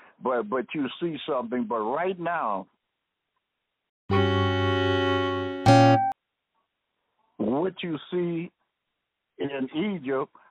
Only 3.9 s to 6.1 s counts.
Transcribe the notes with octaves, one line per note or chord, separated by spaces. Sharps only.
G2 C#4 F#4 G4 C#6
A#2 C#4 G5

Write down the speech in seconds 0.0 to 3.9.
but but you see something. But right now,